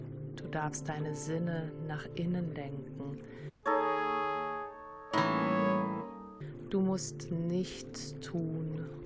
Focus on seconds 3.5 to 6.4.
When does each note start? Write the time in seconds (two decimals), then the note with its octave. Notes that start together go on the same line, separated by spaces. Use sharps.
3.66 D#2 D#4 G#4 A4 C#5
5.13 A2 E3 G3 A#3 C#4 D#4 C#5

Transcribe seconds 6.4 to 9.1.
Du musst nichts tun,